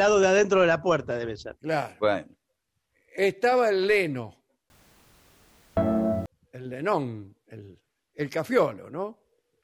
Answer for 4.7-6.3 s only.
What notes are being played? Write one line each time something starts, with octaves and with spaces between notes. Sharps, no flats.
F#2 A2 E5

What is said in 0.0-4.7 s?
lado de adentro de la puerta debe ser. Claro. Bueno, Estaba el leno,